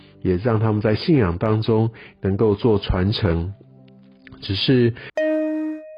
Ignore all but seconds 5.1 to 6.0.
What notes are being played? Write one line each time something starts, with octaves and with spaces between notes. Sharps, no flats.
D#4 D#5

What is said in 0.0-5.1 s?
也让他们在信仰当中能够做传承。只是，